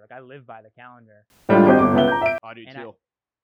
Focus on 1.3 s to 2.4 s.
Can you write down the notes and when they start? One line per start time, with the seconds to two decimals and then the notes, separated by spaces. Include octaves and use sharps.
1.49 A2 G3 G#3 D4 F4
1.66 G#1 G4 C5 D#5 G6
1.79 G1 D6
1.93 C#2 B3 E5 G7
2.08 A#5 G6
2.22 E5 D7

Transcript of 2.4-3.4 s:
I do And I- too.